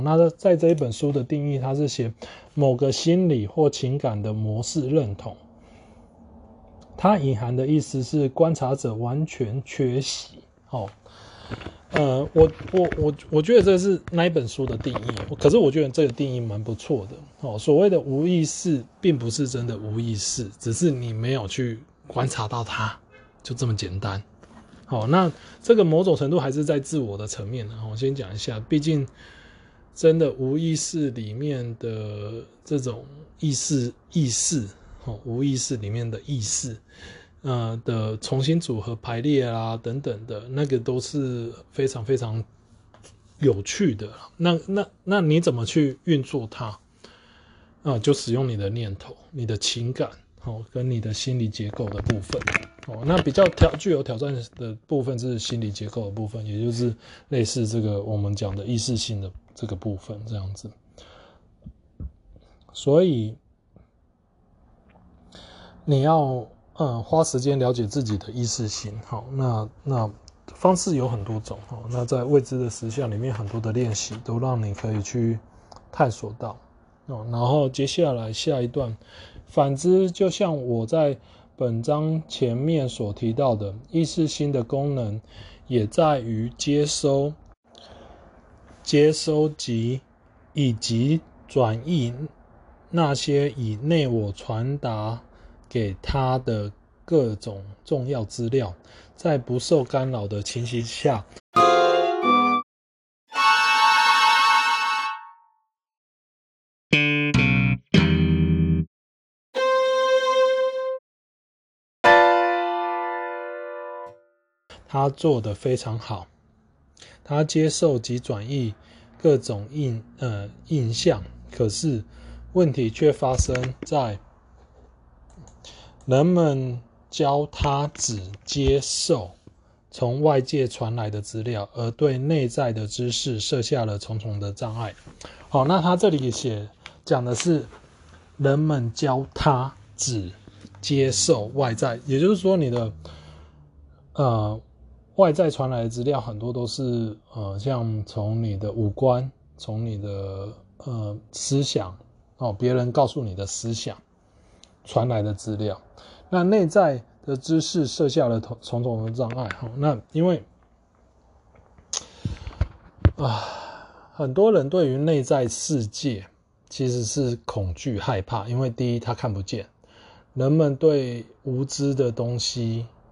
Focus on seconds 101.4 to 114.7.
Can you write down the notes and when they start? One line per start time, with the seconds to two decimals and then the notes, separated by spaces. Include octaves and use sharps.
101.56 E2 F4 F#4 G#4 A4 C5 F5 D#6
102.23 G#2 B3 D6
103.35 A5 A#5 C#6 E6 F#6 G6
106.93 D3
107.34 B1 C#3
107.94 E2 D#3 G3
109.56 C5
112.04 F4 B4 D5 A5 A6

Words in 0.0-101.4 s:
那在这一本书的定义，它是写某个心理或情感的模式认同。它隐含的意思是观察者完全缺席。哦。呃，我我我我觉得这是那一本书的定义，可是我觉得这个定义蛮不错的哦。所谓的无意识，并不是真的无意识，只是你没有去观察到它，就这么简单。好，那这个某种程度还是在自我的层面。我先讲一下，毕竟真的无意识里面的这种意识意识，哦，无意识里面的意识。呃的重新组合排列啊等等的那个都是非常非常有趣的。那那那你怎么去运作它？啊、就使用你的念头、你的情感，哦，跟你的心理结构的部分。哦，那比较挑具有挑战的部分是心理结构的部分，也就是类似这个我们讲的意识性的这个部分这样子。所以你要。嗯，花时间了解自己的意识心，好，那那方式有很多种，好，那在未知的实相里面，很多的练习都让你可以去探索到，哦，然后接下来下一段，反之，就像我在本章前面所提到的，意识心的功能也在于接收、接收及以及转译那些以内我传达。给他的各种重要资料，在不受干扰的情形下，